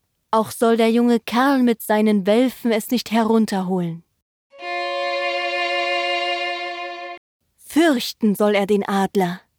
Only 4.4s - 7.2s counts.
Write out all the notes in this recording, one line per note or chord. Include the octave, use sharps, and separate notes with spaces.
F4 C#5